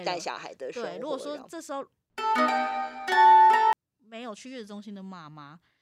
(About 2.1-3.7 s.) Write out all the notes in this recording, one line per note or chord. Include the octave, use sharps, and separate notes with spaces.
A4
B3 D#4
G5
F#4 A5
A4 A#5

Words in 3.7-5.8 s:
没有去月子中心的妈妈，